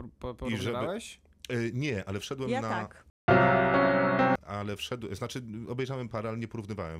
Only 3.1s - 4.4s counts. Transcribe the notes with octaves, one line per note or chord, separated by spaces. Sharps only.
C2 C3 F#3 F4
C#4
C4